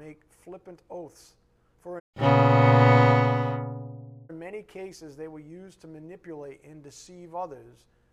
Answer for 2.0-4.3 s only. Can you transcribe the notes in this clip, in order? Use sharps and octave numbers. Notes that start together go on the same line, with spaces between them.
A#2 C#3 B3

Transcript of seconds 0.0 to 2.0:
make flippant oaths, for